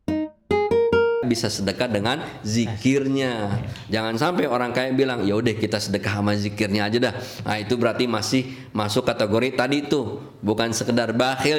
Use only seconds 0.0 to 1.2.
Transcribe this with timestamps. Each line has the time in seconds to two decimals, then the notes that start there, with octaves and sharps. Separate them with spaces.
0.08 D#4
0.51 G#4
0.71 A#4
0.93 A#4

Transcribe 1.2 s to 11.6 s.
bisa sedekah dengan zikirnya. Jangan sampai orang kaya bilang, "Ya udah kita sedekah sama zikirnya aja dah." Nah, itu berarti masih masuk kategori tadi itu. Bukan sekedar bakhil